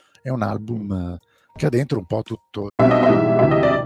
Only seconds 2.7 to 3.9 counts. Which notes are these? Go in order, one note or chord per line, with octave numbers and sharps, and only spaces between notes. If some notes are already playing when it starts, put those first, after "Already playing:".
B1 B2 G3 C4 E5
D#5
E5
G#2 E3 G3
D2 C3 E3 E5
D#5
D5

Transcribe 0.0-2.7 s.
è un album eh, che ha dentro un po' tutto